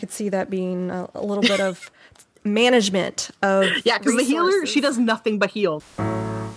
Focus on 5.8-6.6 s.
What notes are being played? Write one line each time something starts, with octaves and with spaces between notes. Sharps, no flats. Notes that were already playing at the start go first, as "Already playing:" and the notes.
A1 A2 F#3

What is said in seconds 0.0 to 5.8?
could see that being a, a little bit of management of Yeah, because the healer she does nothing but heal.